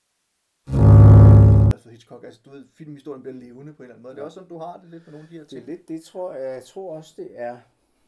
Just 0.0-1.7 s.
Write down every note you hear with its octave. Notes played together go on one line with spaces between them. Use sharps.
G#1 C#2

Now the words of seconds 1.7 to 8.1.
Alfred Hitchcock. Altså, du ved, filmhistorien bliver levende på en eller anden måde. Det er også sådan, du har det lidt med nogle af de her Det er ting. lidt, det tror jeg, jeg tror også, det er